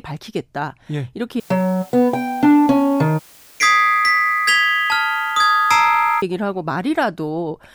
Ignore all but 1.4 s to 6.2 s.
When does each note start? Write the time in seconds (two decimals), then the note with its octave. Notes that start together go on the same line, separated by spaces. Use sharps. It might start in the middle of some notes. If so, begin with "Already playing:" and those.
1.50 F#3
1.93 B3
2.13 G5
2.43 D4
2.69 C#4
3.00 D#3
3.60 D#6 G#6 B6 C7 D7
4.05 B6
4.47 G#6 B6 F7 G7
4.90 A5 F6
5.36 D#6 G#6
5.70 A5 A#5 E6 C7 D7